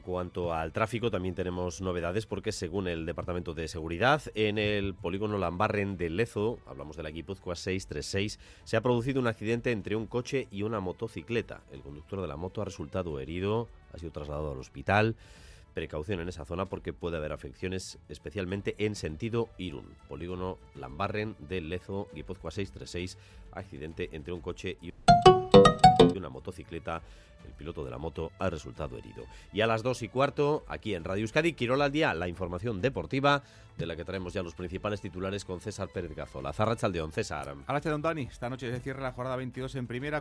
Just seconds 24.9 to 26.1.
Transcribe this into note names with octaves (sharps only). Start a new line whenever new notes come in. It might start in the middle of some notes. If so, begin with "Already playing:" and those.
F5
F#4
G2
D#5
F#5
F2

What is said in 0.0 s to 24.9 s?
cuanto al tráfico, también tenemos novedades porque según el Departamento de Seguridad, en el polígono Lambarren de Lezo, hablamos de la Guipúzcoa 636, se ha producido un accidente entre un coche y una motocicleta. El conductor de la moto ha resultado herido, ha sido trasladado al hospital precaución en esa zona porque puede haber afecciones, especialmente en sentido Irún. Polígono Lambarren de Lezo, Guipúzcoa 636, accidente entre un coche y